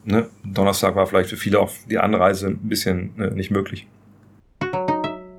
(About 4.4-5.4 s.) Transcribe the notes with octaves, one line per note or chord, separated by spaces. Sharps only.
F#4
F#3
D#4
E5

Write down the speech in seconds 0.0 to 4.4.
Ne? Donnerstag war vielleicht für viele auch die Anreise ein bisschen ne, nicht möglich.